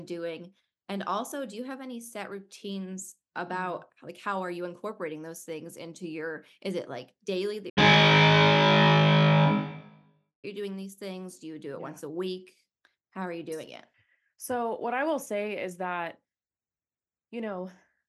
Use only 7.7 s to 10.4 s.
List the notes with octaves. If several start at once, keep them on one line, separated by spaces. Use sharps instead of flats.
D#3 G#3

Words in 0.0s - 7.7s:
doing. And also, do you have any set routines Mm-hmm. about like how are you incorporating those things into your is it like daily that